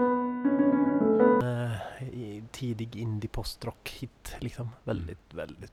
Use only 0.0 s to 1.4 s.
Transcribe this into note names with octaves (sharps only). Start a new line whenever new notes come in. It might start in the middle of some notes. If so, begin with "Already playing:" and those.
Already playing: B3
C#4
C#4
C#4
C#4
A3
B3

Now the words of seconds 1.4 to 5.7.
eh, tidig indie postrock hit liksom. Väldigt, väldigt